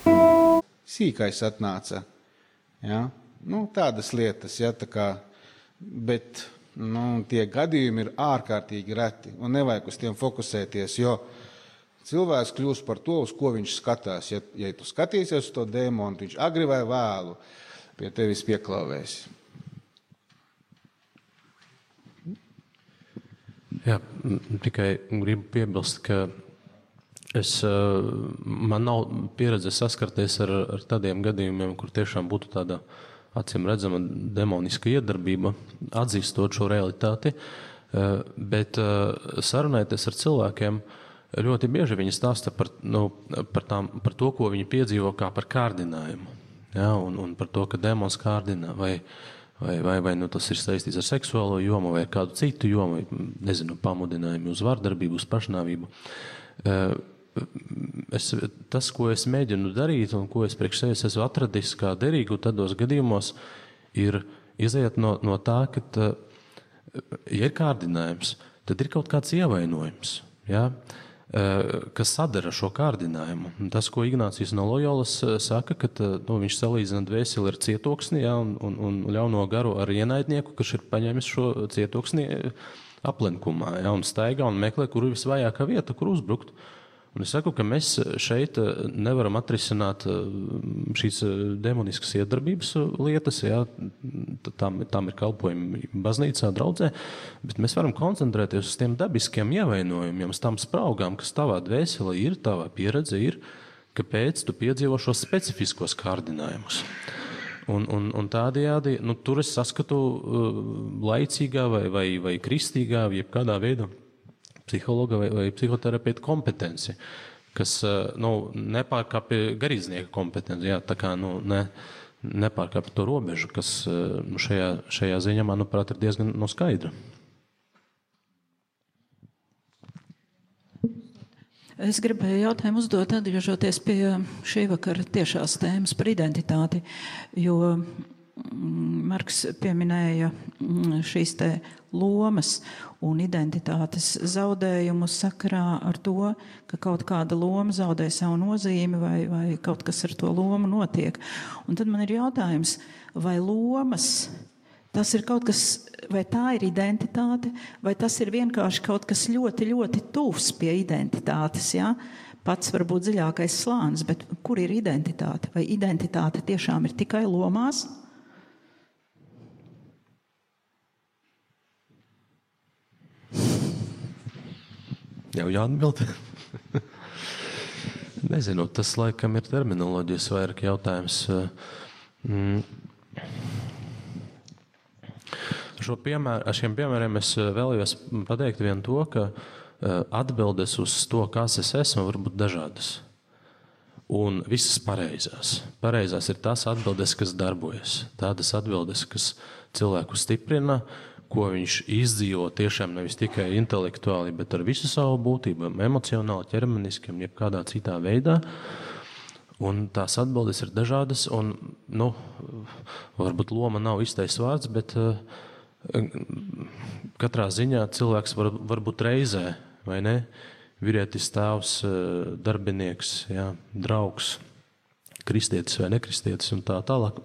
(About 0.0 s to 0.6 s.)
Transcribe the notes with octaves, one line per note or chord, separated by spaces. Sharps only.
E4